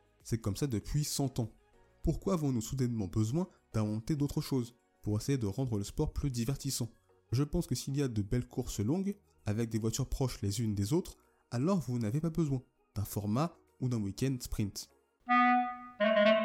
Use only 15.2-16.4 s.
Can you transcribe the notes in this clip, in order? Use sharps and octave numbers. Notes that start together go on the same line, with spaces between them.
B3
G#3
A3
G#3
A3